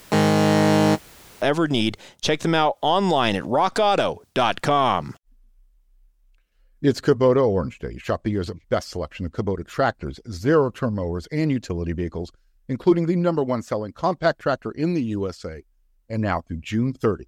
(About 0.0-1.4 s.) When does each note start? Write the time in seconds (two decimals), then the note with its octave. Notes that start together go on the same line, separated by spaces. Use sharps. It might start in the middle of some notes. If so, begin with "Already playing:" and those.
0.12 G#2 D#3 G#3